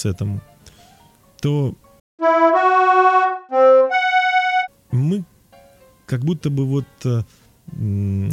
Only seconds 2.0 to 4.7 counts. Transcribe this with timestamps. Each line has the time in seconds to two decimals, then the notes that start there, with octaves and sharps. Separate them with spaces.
2.21 E4
2.54 F#4
3.51 C4
3.91 F#5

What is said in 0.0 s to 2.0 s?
этому, то